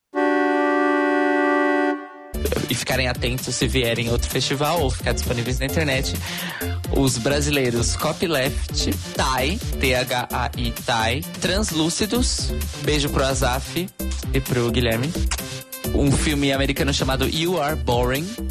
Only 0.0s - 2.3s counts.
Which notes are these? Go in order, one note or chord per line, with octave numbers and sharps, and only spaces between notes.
D4 F#4 G4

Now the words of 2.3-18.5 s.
e ficarem atentos se vierem outro festival ou ficar disponíveis na internet. Os brasileiros Copyleft, Tai, T-H-A-I, Tai, Translúcidos, beijo pro Azaf e pro Guilherme. Um filme americano chamado You Are Boring,